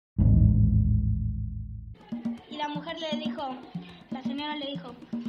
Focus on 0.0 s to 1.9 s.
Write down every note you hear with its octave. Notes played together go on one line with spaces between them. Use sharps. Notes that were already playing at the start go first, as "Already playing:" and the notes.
A1 D#2 G#2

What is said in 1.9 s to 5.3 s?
y la mujer le dijo, la señora le dijo,